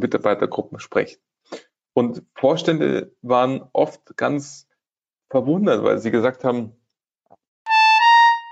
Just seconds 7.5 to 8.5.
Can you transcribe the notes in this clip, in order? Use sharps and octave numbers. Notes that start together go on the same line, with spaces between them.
A5
A#5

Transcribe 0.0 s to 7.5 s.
Mitarbeitergruppen spricht. Und Vorstände waren oft ganz verwundert, weil sie gesagt haben,